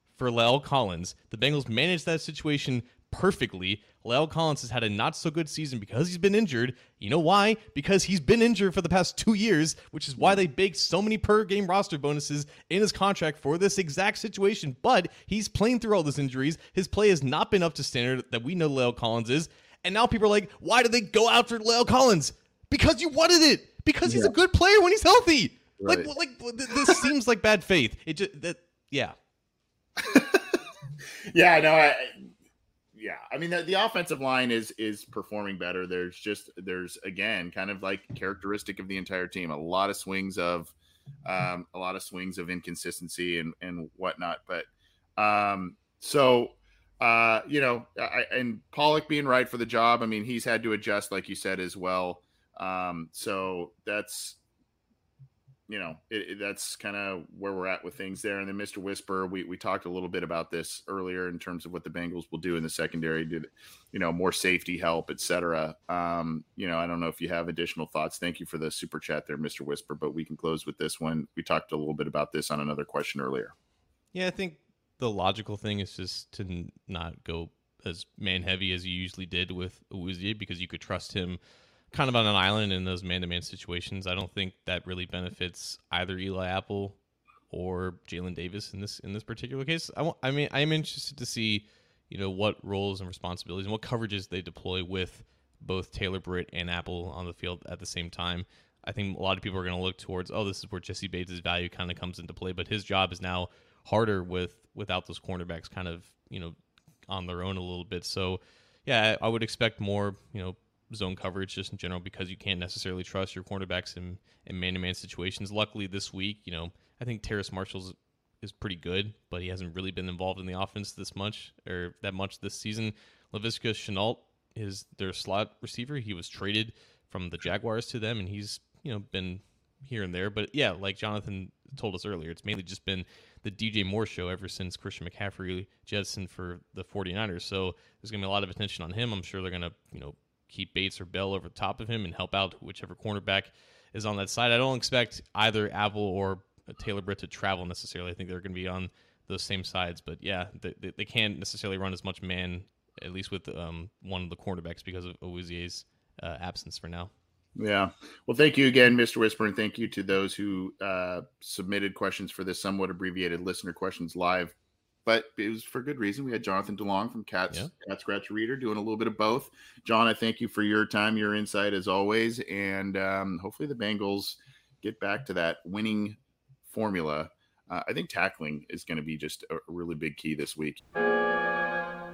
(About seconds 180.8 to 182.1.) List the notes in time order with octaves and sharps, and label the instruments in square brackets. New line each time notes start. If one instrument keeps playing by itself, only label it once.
[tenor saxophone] F3 [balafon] A#3 G#4 [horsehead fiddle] B3 D5 [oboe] G#5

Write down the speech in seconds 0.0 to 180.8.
for La'el Collins. The Bengals managed that situation perfectly. La'el Collins has had a not so good season because he's been injured. You know why? Because he's been injured for the past two years, which is why they baked so many per game roster bonuses in his contract for this exact situation. But he's playing through all those injuries. His play has not been up to standard that we know La'el Collins is. And now people are like, why did they go after La'el Collins? Because you wanted it. Because he's yeah. a good player when he's healthy. Right. Like, like this seems like bad faith. It just that, yeah. yeah, no, I, yeah, I mean the, the offensive line is is performing better. There's just there's again kind of like characteristic of the entire team. A lot of swings of um, a lot of swings of inconsistency and and whatnot. But um, so uh, you know, I, and Pollack being right for the job. I mean, he's had to adjust, like you said, as well. Um, so that's you know, it, it, that's kind of where we're at with things there. And then Mr. Whisper, we, we talked a little bit about this earlier in terms of what the Bengals will do in the secondary, did, you know, more safety help, etc. Um, you know, I don't know if you have additional thoughts. Thank you for the super chat there, Mr. Whisper, but we can close with this one. We talked a little bit about this on another question earlier. Yeah, I think the logical thing is just to not go as man heavy as you usually did with Awuzie because you could trust him kind of on an island in those man-to-man situations. I don't think that really benefits either Eli Apple or Jalen Davis in this in this particular case. I, I mean, I am interested to see, you know, what roles and responsibilities and what coverages they deploy with both Taylor Britt and Apple on the field at the same time. I think a lot of people are going to look towards, oh, this is where Jessie Bates' value kind of comes into play, but his job is now harder with without those cornerbacks kind of, you know, on their own a little bit. So, yeah, I would expect more, you know, zone coverage just in general because you can't necessarily trust your cornerbacks in, in man-to-man situations. Luckily, this week, you know, I think Terrace Marshall's is pretty good, but he hasn't really been involved in the offense this much or that much this season. Laviska Shenault is their slot receiver. He was traded from the Jaguars to them, and he's you know been here and there. But yeah, like Jonathan told us earlier, it's mainly just been the DJ Moore show ever since Christian McCaffrey jettisoned for the 49ers. So there's going to be a lot of attention on him. I'm sure they're going to, you know, keep Bates or Bell over the top of him and help out whichever cornerback is on that side. I don't expect either Apple or Taylor Britt to travel necessarily. I think they're going to be on those same sides, but yeah, they, they can't necessarily run as much man, at least with um, one of the cornerbacks because of Awuzie's uh, absence for now. Yeah. Well, thank you again, Mr. Whisper, and thank you to those who uh, submitted questions for this somewhat abbreviated listener questions live but it was for good reason. We had Jonathan DeLong from Cats yeah. Cat Scratch Reader doing a little bit of both. John, I thank you for your time, your insight as always, and um, hopefully the Bengals get back to that winning formula. Uh, I think tackling is going to be just a really big key this week.